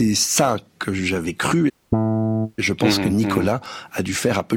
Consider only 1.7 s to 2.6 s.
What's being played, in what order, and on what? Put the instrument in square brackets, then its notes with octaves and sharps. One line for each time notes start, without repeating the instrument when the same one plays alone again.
[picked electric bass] A2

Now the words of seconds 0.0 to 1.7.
ça que j'avais cru